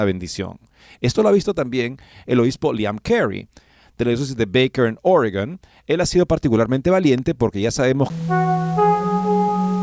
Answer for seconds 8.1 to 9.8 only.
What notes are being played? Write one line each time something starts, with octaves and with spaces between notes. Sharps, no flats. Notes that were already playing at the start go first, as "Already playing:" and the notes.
Already playing: E3
F#4
F3 G#4
F#3
F#3 G#4
F#3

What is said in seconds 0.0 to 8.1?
bendición. Esto lo ha visto también el obispo Liam Carey de la diócesis de Baker en Oregon, él ha sido particularmente valiente porque ya sabemos